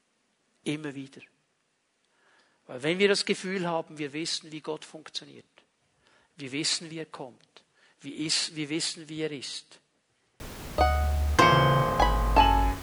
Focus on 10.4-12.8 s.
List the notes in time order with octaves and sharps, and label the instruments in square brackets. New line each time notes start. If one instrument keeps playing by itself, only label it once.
[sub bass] D2 [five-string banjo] D#5 F#5
[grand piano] D#1 E3 C#7 [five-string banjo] F4 A#4 [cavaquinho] C5
[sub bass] C#3
[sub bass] G#1 [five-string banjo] G#5 B5
[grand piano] F#2 G#5 F#7 [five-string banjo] A4 A5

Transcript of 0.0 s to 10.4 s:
Immer wieder. Weil wenn wir das Gefühl haben, wir wissen, wie Gott funktioniert, wir wissen, wie er kommt, wir, ist, wir wissen, wie er ist,